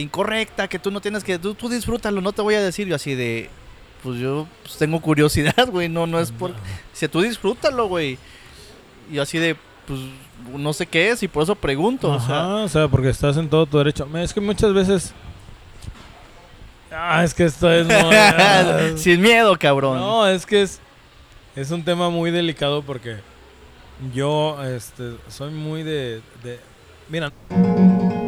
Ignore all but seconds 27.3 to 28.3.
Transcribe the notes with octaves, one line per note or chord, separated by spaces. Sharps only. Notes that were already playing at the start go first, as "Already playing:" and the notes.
A#2 F3 F#3
G#3
F#3
G#3
F#3
G#3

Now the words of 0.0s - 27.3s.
incorrecta, que tú no tienes que, tú, tú disfrútalo, no te voy a decir. Yo así de, pues yo pues, tengo curiosidad, güey, no, no es por... Si tú disfrútalo, güey. Y yo así de, pues no sé qué es y por eso pregunto, o sea... Ajá, o sea, porque estás en todo tu derecho. Es que muchas veces. Ah, es que esto es. muy- Sin miedo, cabrón. no, es que es. Es un tema muy delicado porque yo este, soy muy de, de- Mira,